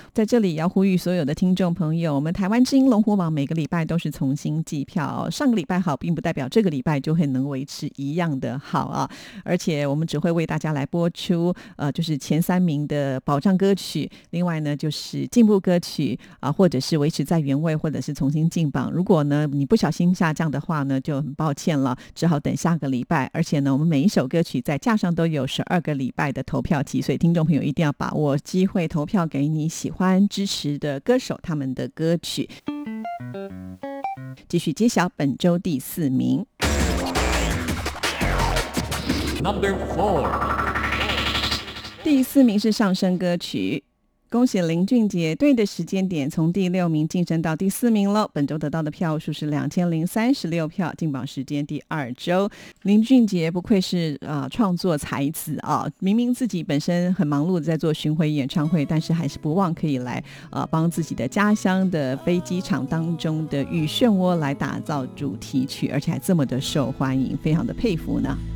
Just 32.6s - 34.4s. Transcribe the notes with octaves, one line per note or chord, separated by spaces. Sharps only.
D4
A3
F5
B2
G3
F#2
C#4
G5
C3